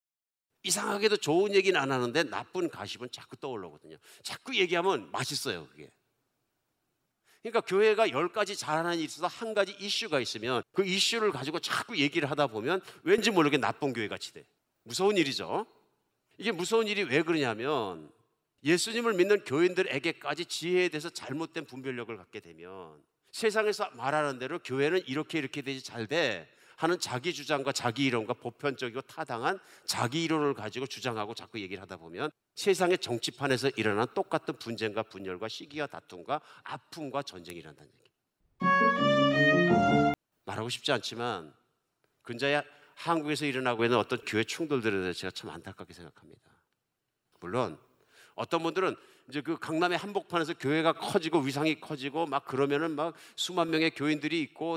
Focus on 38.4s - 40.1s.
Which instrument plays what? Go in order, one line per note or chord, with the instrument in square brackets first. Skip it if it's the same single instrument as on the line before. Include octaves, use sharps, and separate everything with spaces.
[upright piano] F#3 [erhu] C#5
[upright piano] A#3
[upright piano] C#2 [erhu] D5
[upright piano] C#3
[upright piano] D3 [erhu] D#5
[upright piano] F3
[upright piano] E1 [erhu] F5
[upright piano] D2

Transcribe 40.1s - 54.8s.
말하고 싶지 않지만 근자야 한국에서 일어나고 있는 어떤 교회 충돌들에 대해서 제가 참 안타깝게 생각합니다. 물론 어떤 분들은 이제 그 강남의 한복판에서 교회가 커지고 위상이 커지고 막 그러면은 막 수만 명의 교인들이 있고